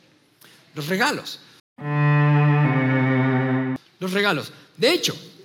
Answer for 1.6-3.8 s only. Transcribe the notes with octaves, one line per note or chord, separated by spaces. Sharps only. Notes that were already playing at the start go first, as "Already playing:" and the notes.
D3
C3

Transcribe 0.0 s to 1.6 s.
Los regalos,